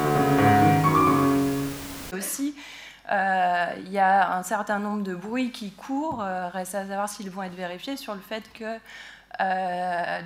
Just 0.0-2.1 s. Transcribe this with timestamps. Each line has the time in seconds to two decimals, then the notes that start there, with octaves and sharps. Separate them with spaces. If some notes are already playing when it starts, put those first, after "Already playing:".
Already playing: D2
0.15 C#3
0.38 G#2
0.61 D#3
0.84 F#2 C#6
0.95 D6
1.07 C#3 C#6